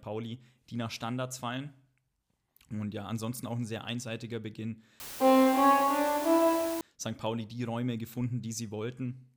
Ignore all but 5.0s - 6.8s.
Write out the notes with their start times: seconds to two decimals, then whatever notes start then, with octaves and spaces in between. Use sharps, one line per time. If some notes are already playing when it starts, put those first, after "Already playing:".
5.21 C4
5.56 C#4
5.91 D4
6.25 E4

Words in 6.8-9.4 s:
St. Pauli die Räume gefunden, die sie wollten.